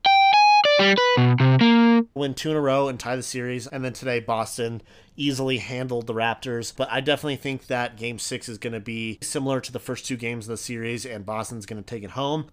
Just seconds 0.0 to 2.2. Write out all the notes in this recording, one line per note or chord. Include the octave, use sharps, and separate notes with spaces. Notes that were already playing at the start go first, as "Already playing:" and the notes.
G5
G#5
D5
G3
B4
B2
C3
A#3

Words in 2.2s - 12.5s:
win two in a row and tie the series. And then today, Boston easily handled the Raptors. But I definitely think that game six is going to be similar to the first two games of the series, and Boston's going to take it home.